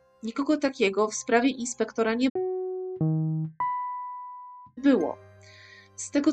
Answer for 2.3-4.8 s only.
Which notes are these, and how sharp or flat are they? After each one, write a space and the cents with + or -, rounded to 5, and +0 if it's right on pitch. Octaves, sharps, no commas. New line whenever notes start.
F#4 +5
D#3 +25
B5 +5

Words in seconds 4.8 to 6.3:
było. Z tego